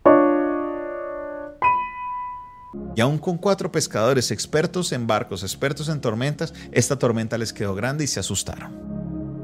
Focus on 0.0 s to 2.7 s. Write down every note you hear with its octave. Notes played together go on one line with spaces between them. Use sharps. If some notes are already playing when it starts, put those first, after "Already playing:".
D4 F4 C#5 D#5 C#6
B5 D#7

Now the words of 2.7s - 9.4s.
Y aún con cuatro pescadores expertos en barcos, expertos en tormentas, esta tormenta les quedó grande y se asustaron